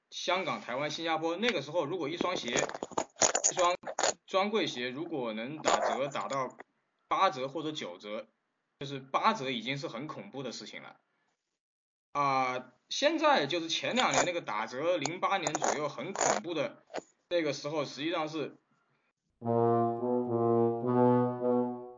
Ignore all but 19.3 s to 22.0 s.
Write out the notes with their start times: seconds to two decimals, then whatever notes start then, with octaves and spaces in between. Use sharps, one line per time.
19.43 A#2
19.99 B2
20.27 A#2
20.83 B2
21.39 B2